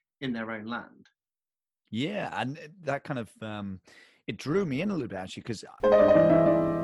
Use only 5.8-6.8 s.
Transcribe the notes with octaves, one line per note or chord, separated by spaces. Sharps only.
G#3 C5
D#5
G2 D5
D#5
E3 D5
E3 E5
E3 D5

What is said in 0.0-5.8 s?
in their own land. Yeah, and that kind of um, it drew me in a little bit actually because